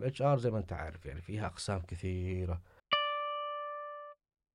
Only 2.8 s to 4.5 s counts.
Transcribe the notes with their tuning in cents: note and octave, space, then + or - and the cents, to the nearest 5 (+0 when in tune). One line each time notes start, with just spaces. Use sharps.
D5 +0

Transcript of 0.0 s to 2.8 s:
الاتش ار زي ما أنت عارف يعني فيها أقسام كثيرة